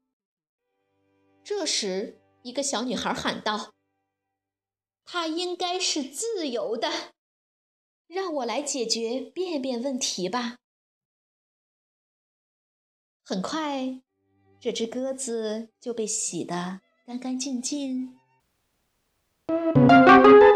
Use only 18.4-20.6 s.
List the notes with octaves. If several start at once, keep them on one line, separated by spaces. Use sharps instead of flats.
E4
C#3 B3
C4 F5
F#4 G4
G#4
B4 A5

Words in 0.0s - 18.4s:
这时，一个小女孩喊道：“它应该是自由的，让我来解决便便问题吧。”很快，这只鸽子就被洗得干干净净、